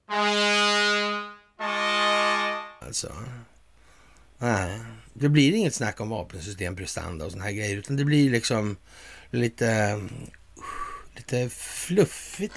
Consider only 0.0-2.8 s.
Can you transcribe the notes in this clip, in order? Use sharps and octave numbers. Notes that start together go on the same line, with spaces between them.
G#3
G#3 F4 D#5 A5 C#6 D6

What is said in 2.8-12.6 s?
alltså. Nej, det blir inget snack om vapensystem, prestanda och såna här grejer. Utan det blir liksom lite, lite fluffigt